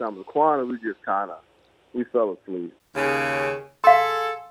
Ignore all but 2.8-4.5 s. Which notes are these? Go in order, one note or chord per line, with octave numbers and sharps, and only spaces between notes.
D#2 C#3
G#4 A4 F5 C6